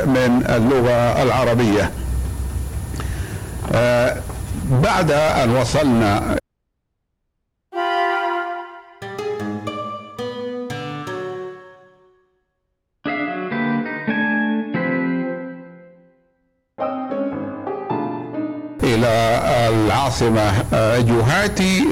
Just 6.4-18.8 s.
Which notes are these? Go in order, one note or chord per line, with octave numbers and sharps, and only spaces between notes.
F4 G4 B5
G3
G#4
G#2
D5
B3
D3
F#3
D4 G#4 E5 F5
F#3
D3 A#3 G4 B4
D#4
A3 D4 G#5 A5
F3 C4 G4 B4 C5
C4 C#5 D#5 G5 D#6 E6
G#3 C#4
G#1
G4 G#4
B2 A3 D4 F4 A5 A#5
D4 D#4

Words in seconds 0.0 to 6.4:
من اللغة العربية. آه، بعد أن وصلنا